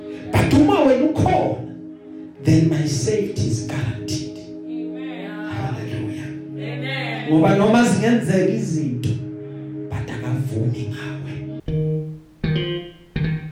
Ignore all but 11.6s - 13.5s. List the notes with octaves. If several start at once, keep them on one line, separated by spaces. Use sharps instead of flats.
D#3
D#3
F3
D3
D#3